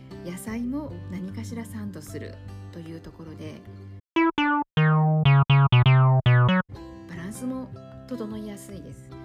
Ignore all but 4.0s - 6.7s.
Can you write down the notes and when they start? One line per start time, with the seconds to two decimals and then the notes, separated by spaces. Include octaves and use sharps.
4.16 E4
4.38 D4
4.77 D#3
5.25 C#3
5.50 C#3
5.72 B2
5.86 C3
6.26 B2
6.49 F#3